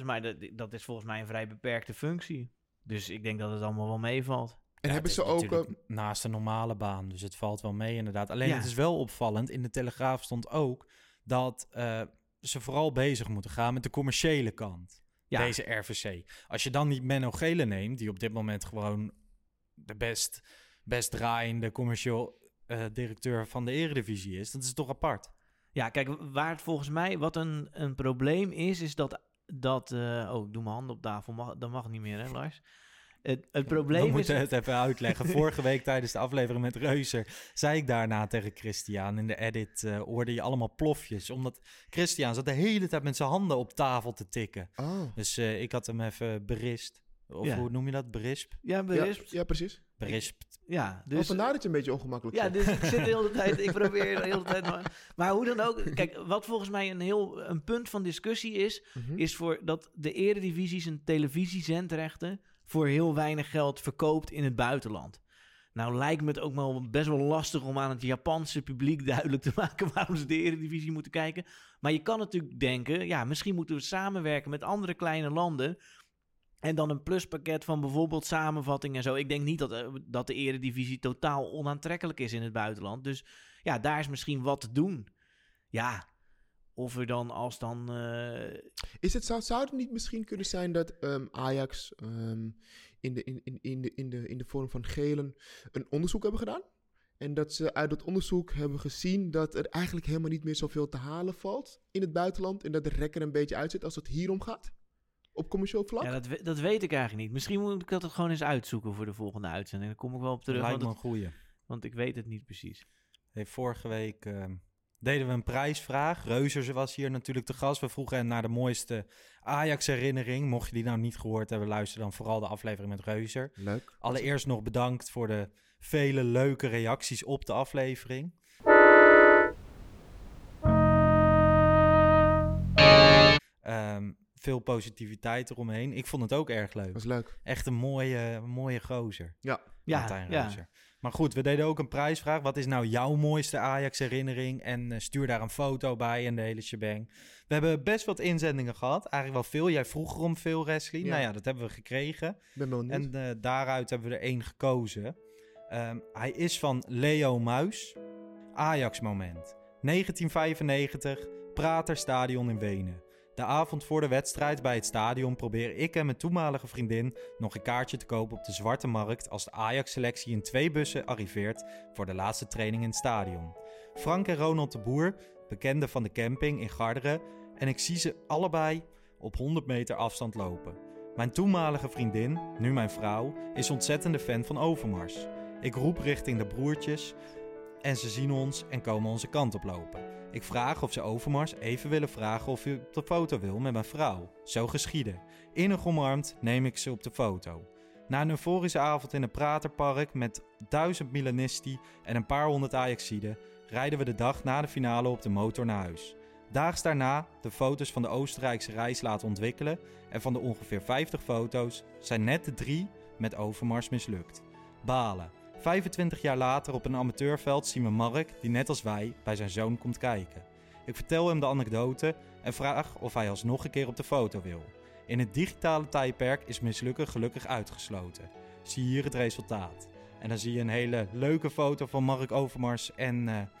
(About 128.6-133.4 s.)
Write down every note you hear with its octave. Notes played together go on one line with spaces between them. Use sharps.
D4 D#4 F4 G#4 A4 B4
F1 A3 D#4
G1 D3 C#4 G#4 D#5